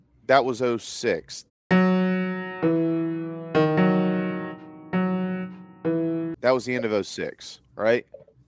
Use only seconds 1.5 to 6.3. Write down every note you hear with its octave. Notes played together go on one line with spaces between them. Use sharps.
F#3
E3
D#3
F#3
F#3
E3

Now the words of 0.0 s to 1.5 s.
That was 06.